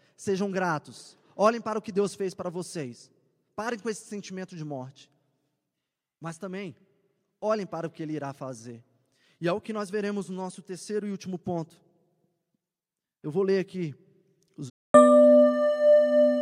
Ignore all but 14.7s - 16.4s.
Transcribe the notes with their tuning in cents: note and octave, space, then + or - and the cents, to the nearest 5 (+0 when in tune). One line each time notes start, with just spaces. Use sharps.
B3 +20 D5 +20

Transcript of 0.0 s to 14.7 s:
sejam gratos, olhem para o que Deus fez para vocês, parem com esse sentimento de morte, mas também olhem para o que Ele irá fazer. E é o que nós veremos no nosso terceiro e último ponto. Eu vou ler aqui os